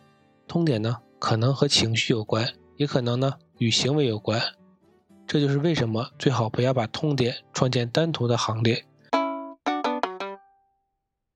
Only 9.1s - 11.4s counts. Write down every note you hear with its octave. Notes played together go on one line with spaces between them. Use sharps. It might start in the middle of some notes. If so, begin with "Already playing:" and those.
C#4 E4
D4 F#4
B3 D4
F#3
G3